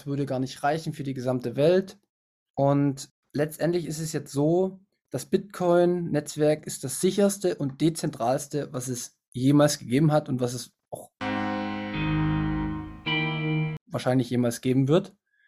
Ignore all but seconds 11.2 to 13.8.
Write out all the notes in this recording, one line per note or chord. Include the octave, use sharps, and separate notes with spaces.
G#2 C4 F#5
G#1 D#2 D#3 D#4
D#3 A#3 E4 G5 B5